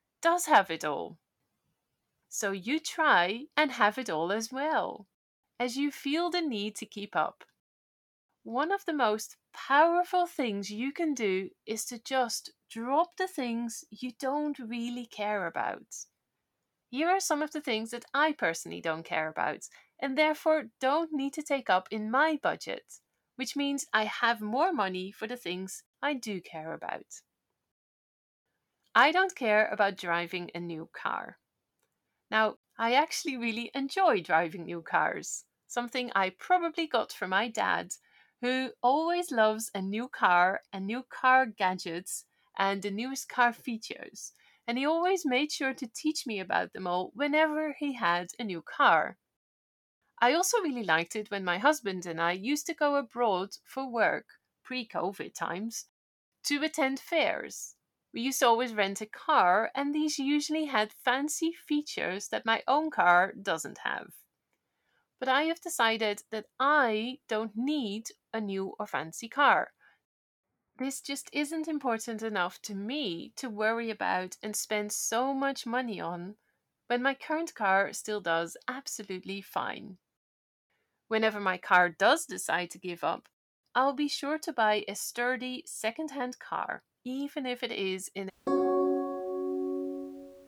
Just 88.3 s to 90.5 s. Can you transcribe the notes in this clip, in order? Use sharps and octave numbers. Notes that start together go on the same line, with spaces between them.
C#4 F#4 C#5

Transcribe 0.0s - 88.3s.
does have it all. So you try and have it all as well, as you feel the need to keep up. One of the most powerful things you can do is to just drop the things you don't really care about. Here are some of the things that I personally don't care about and therefore don't need to take up in my budget, which means I have more money for the things I do care about. I don't care about driving a new car. Now, I actually really enjoy driving new cars, something I probably got from my dad, who always loves a new car and new car gadgets and the newest car features. And he always made sure to teach me about them all whenever he had a new car. I also really liked it when my husband and I used to go abroad for work, pre COVID times, to attend fairs we used to always rent a car, and these usually had fancy features that my own car doesn't have. But I have decided that I don't need a new or fancy car. This just isn't important enough to me to worry about and spend so much money on when my current car still does absolutely fine. Whenever my car does decide to give up, I'll be sure to buy a sturdy second hand car even if it is in